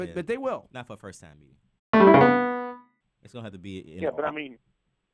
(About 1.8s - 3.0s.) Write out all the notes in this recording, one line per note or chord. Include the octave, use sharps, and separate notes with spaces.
A3
G3
E4
C#3
B3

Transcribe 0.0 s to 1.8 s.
But Yeah. but they will. Not for a first time meeting.